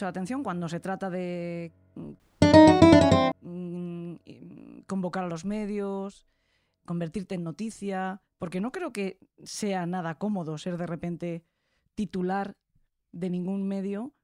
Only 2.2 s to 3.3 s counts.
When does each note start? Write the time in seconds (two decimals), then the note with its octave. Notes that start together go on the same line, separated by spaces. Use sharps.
2.42 D4
2.54 D#4
2.67 F#4
2.82 E4
2.92 D4
3.01 C#4
3.11 C4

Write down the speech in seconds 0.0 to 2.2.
la atención cuando se trata de mm,